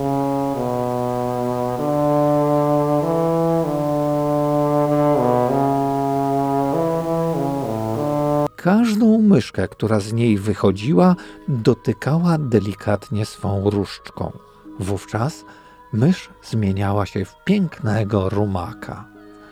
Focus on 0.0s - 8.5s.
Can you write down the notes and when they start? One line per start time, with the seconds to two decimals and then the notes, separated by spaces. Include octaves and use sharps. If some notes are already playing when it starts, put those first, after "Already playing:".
Already playing: C#3
0.56 B2
1.79 D3
3.02 E3
3.64 D3
4.88 D3
5.18 B2
5.49 C#3
6.73 E3
7.04 E3
7.35 C#3
7.65 A2
7.96 D3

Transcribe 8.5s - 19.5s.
każdą myszkę, która z niej wychodziła, dotykała delikatnie swą różdżką. Wówczas mysz zmieniała się w pięknego rumaka.